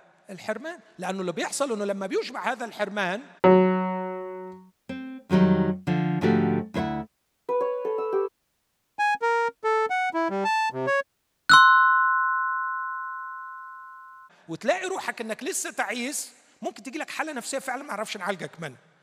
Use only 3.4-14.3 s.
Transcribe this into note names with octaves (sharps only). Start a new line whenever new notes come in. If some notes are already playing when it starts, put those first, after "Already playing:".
F#3
C4
F2 D#3 F#3 G3 D#4
D3 F3
G#2 D3 F3 A3 F#4 G4
D2 E4 C5 E5 F#5
B4
C#5
A4
E6
G4
G#5
A#4
A4
F#5
E4
G3
A5
C3
C#5
C6 E6 F#6